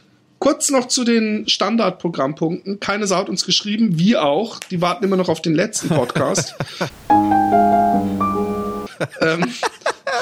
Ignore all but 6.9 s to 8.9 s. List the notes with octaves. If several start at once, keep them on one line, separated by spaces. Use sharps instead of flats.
G#2 G#5
G5
G#3 F5
F5
G2
D6
G#3